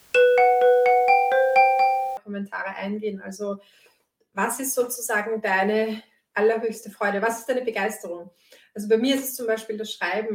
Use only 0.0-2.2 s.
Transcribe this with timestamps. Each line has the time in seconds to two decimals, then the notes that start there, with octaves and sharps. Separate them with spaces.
0.14 B4 E7
0.38 F#5
0.61 B4
0.86 F#5
1.08 G5
1.32 C5
1.56 G5
1.79 G5